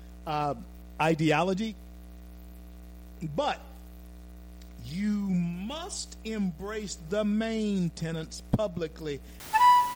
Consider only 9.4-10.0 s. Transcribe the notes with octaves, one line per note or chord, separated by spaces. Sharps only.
A5
B5